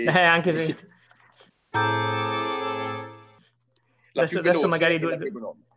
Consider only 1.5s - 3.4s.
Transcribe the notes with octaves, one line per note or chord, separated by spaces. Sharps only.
A2 C4 G#4 A4 A#5 D6 G6